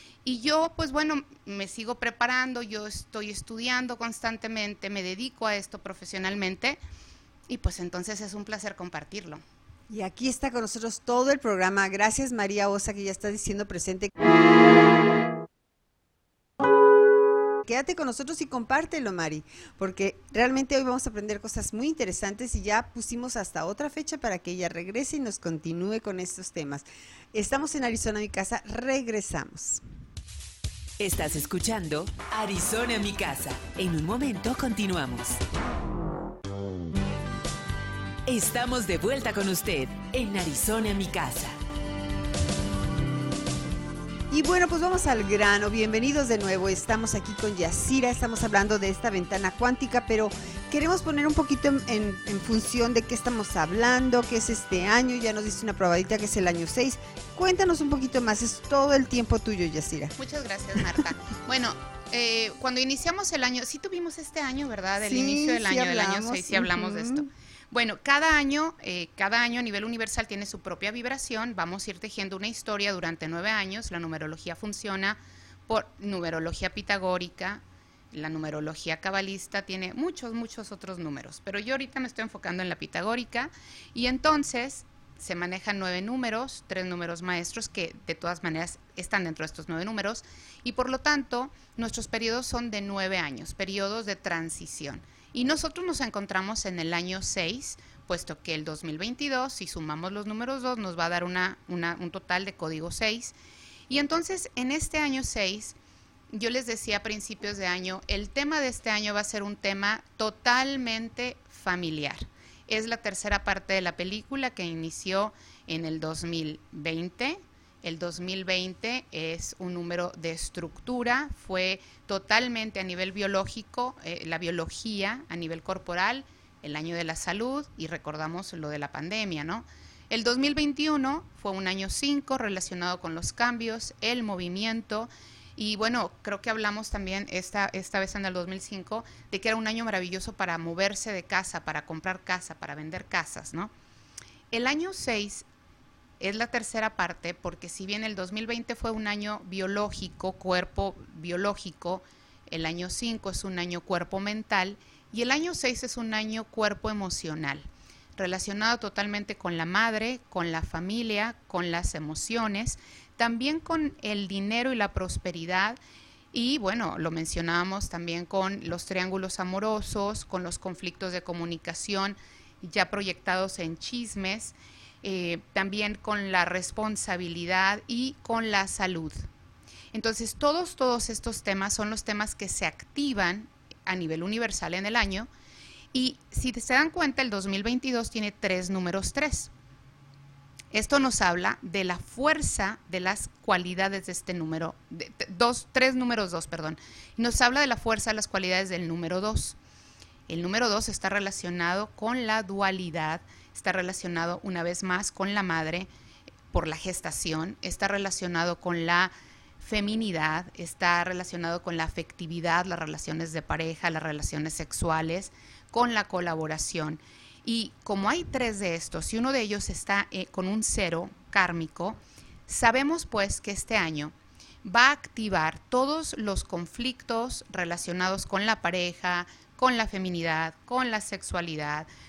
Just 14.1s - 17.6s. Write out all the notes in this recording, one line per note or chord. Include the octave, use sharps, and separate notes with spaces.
E3 A#3 E4 F4 G#4
C#4 G#4 B4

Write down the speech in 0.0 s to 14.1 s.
y yo pues bueno, me sigo preparando, yo estoy estudiando constantemente, me dedico a esto profesionalmente y pues entonces es un placer compartirlo. Y aquí está con nosotros todo el programa. Gracias María Osa que ya está diciendo presente.